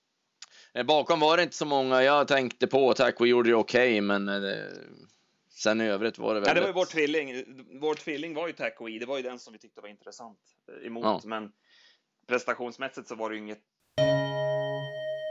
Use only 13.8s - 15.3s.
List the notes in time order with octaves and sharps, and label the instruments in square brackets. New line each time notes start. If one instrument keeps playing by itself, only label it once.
[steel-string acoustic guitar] C#3 [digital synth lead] D#5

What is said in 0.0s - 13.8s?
Eh, Bakom var det inte så många jag tänkte på. Tack, vi gjorde det okej, men eh, sen i övrigt var det Ja, väldigt... det var ju vår tvilling. Vår tvilling var ju Taco E. Det var ju den som vi tyckte var intressant emot. Ja. Men prestationsmässigt så var det ju inget